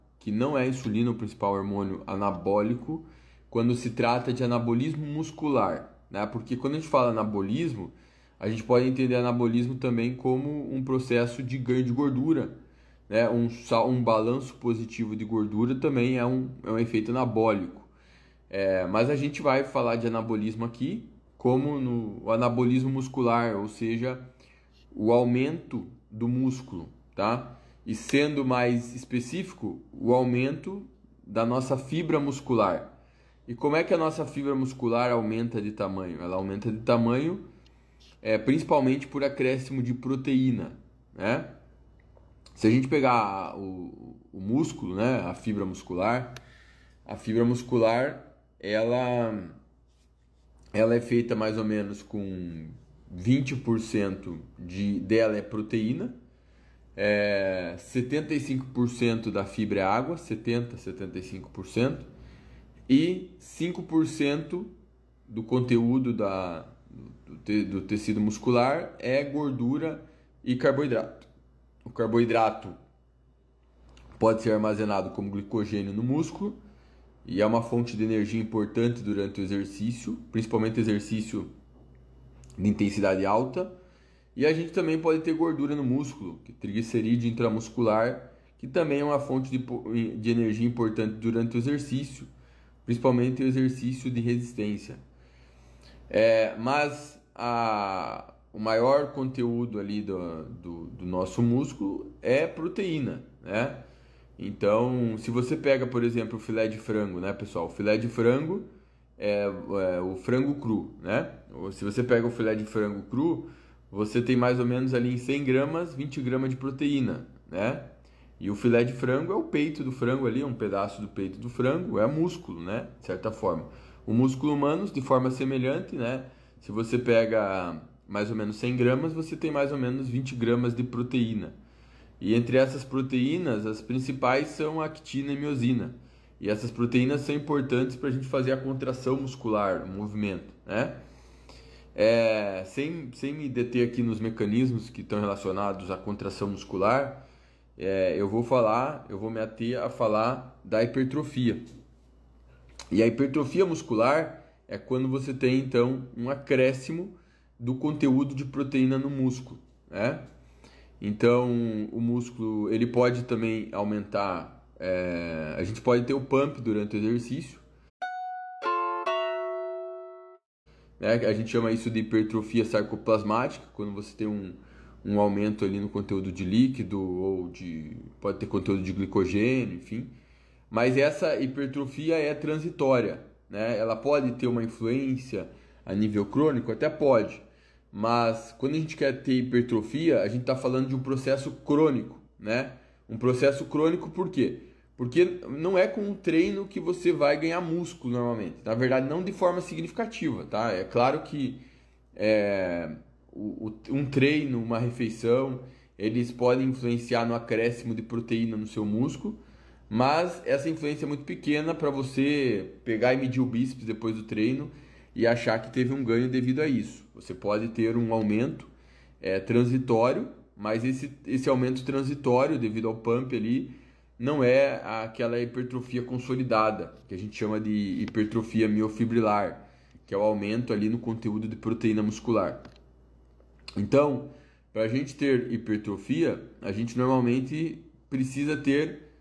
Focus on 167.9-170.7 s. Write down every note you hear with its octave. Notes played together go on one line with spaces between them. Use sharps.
F#5
F4 A4 A#4 C#5
F#4 E5 A#5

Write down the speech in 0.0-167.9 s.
que não é a insulina o principal hormônio anabólico quando se trata de anabolismo muscular, né? Porque quando a gente fala anabolismo, a gente pode entender anabolismo também como um processo de ganho de gordura, né? Um, um balanço positivo de gordura também é um, é um efeito anabólico. É, mas a gente vai falar de anabolismo aqui como no anabolismo muscular, ou seja, o aumento do músculo, tá? E sendo mais específico, o aumento da nossa fibra muscular. E como é que a nossa fibra muscular aumenta de tamanho? Ela aumenta de tamanho é, principalmente por acréscimo de proteína, né? Se a gente pegar o, o músculo, né, a fibra muscular, a fibra muscular, ela, ela é feita mais ou menos com 20% de, dela é proteína, é, 75% da fibra é água, 70%, 75%, e 5% do conteúdo da, do, te, do tecido muscular é gordura e carboidrato. O carboidrato pode ser armazenado como glicogênio no músculo e é uma fonte de energia importante durante o exercício, principalmente exercício de intensidade alta. E a gente também pode ter gordura no músculo, que é triglicerídeo intramuscular, que também é uma fonte de, de energia importante durante o exercício, principalmente o exercício de resistência. É, mas a, o maior conteúdo ali do, do, do, nosso músculo é proteína, né? Então, se você pega, por exemplo, o filé de frango, né, pessoal? O filé de frango é, é o frango cru, né? Se você pega o filé de frango cru, você tem mais ou menos ali em 100 gramas, 20 gramas de proteína, né? E o filé de frango é o peito do frango ali, um pedaço do peito do frango, é músculo, né? De certa forma. O músculo humano, de forma semelhante, né? Se você pega mais ou menos 100 gramas, você tem mais ou menos 20 gramas de proteína. E entre essas proteínas, as principais são a actina e miosina. E essas proteínas são importantes para a gente fazer a contração muscular, o movimento, né? É, sem, sem me deter aqui nos mecanismos que estão relacionados à contração muscular, é, eu vou falar, eu vou me ater a falar da hipertrofia. E a hipertrofia muscular é quando você tem então um acréscimo do conteúdo de proteína no músculo, né? Então o músculo ele pode também aumentar. É, a gente pode ter o pump durante o exercício,